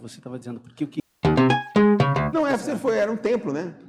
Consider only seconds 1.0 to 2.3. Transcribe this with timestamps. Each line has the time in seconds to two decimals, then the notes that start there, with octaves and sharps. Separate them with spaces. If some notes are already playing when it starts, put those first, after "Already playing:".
1.25 D#2
1.37 C3
1.50 G#5
1.76 G#3
2.00 C#3
2.16 D2